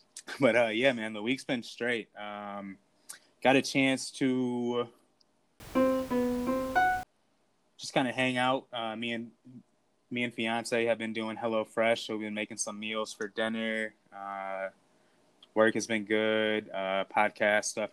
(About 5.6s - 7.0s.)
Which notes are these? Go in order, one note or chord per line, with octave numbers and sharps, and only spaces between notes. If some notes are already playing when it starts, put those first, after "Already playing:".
C4
B3
C4
F#5